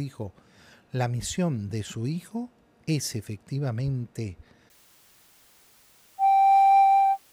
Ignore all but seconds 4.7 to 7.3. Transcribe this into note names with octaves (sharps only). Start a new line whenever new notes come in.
G5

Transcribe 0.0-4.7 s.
Hijo. La misión de su Hijo es efectivamente